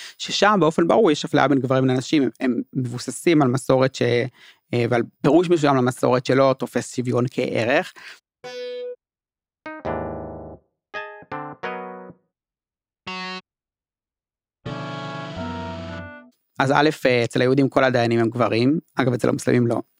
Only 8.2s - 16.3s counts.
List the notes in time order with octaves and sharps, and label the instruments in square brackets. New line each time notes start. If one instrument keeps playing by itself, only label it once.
[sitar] B3
[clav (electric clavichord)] D#4
D#2 G#2 E3 D4
G#4 D#5 G#5 A5
D3 C4 D4
F#3 B3 A#4 B4 C#5 D#5
[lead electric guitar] F#3
[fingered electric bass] B2 D3 [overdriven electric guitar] F3 E4 [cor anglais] C#4 [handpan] A4 D5
[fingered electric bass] F#2 [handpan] B3 E5 F#5 [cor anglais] A#4
[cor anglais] D4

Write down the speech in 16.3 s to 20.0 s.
אז א', אה, אצל היהודים כל הדיינים הם גברים, אגב אצל המוסלמים לא.